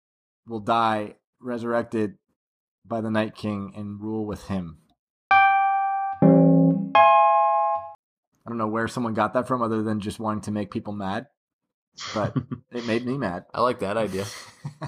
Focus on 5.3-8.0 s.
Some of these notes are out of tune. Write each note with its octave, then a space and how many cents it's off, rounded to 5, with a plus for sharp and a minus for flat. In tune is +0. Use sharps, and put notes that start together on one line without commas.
G5 +0 D6 -10
E3 +30 G3 +0 C#4 -45
E5 +30 G#5 +0 C6 +30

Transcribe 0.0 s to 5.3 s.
will die resurrected by the Night King and rule with him.